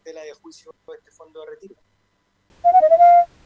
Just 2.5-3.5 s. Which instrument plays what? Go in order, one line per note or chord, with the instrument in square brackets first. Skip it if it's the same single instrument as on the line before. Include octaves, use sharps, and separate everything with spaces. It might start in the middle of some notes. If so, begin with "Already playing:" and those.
[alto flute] F5
F#5
D#5
E5
F5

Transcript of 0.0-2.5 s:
tela de juicio este fondo de retiro.